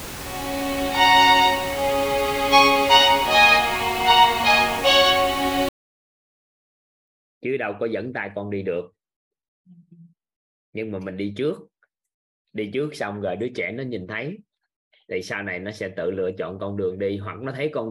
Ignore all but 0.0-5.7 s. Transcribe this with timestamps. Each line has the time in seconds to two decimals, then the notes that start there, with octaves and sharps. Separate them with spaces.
0.19 C#4 F#4
0.97 F#5 A#5
1.74 C#4 G#4
2.51 G#5 C#6
2.90 F#5 A#5
3.28 A#3 F#4 D#5 G#5
4.06 F#5 A#5
4.44 D#5 G#5
4.83 C#4 F#4 C#5 F#5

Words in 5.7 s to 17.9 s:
Chứ đâu có dẫn tay con đi được. Nhưng mà mình đi trước. Đi trước xong rồi đứa trẻ nó nhìn thấy thì sau này nó sẽ tự lựa chọn con đường đi, hoặc nó thấy con